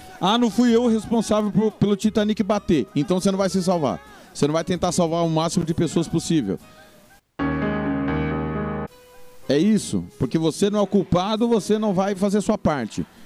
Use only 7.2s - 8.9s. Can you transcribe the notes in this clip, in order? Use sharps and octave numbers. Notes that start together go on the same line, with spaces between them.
D#2 C#4
G#3
C#3
D#2
D#2
G#3